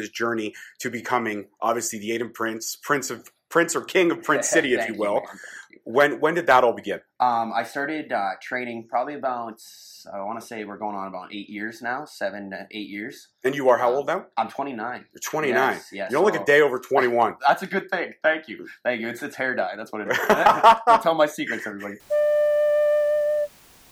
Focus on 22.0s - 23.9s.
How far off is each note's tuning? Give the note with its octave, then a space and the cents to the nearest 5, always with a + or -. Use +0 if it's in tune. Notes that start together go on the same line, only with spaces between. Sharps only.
D5 +20